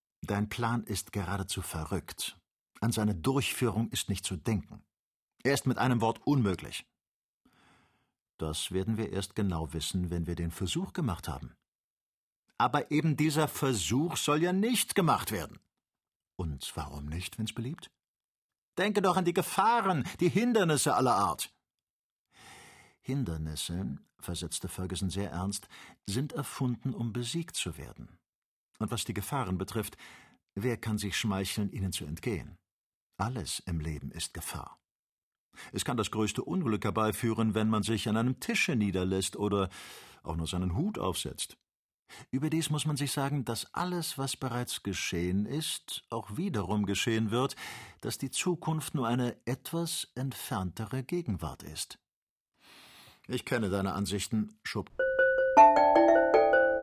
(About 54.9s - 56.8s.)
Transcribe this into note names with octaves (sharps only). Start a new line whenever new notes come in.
C5
C5
C5
D4 E5 A5
D4 D5 G5
E4 D5 G5
E5
C5
A4 D5 G5
C5